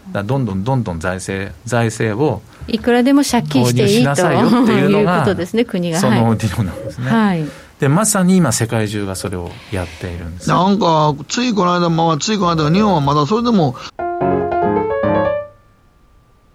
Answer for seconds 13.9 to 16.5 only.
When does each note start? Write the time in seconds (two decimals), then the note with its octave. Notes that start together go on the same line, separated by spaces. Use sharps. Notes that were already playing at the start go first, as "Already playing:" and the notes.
13.99 F4
14.21 F#2 C#3 F#3 F4
14.31 G#4
14.41 F4
14.52 F4
14.62 G#2 F3 G#4
14.76 A4
14.90 C#5
15.03 G#2 D5
15.08 F3
15.15 C#5
15.25 D5